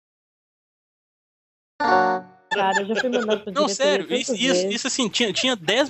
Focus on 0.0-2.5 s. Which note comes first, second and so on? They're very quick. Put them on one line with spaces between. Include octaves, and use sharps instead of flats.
D4 A#3 F#4 F#3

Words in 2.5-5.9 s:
cara, eu já fui mandado pra Não, sério, isso, isso, isso assim, tinha, tinha 10